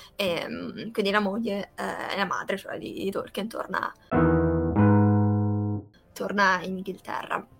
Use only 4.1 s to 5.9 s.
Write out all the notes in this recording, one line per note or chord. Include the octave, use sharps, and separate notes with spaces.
E2 D#3 B3 E5
G#2 B4